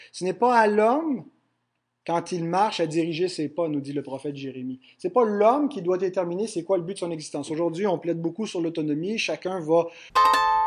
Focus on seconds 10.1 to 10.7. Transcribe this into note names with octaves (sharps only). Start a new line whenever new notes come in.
A4 C5 D#5 A5
A#5
A5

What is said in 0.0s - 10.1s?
Ce n'est pas à l'homme, quand il marche, à diriger ses pas, nous dit le prophète Jérémie. C'est pas l'homme qui doit déterminer c'est quoi le but de son existence. Aujourd'hui, on plaide beaucoup sur l'autonomie. Chacun va